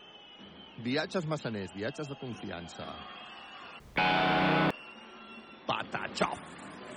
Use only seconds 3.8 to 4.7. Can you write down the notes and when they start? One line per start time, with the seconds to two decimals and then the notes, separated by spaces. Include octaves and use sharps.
3.98 F#2 D#3 F#5 G#5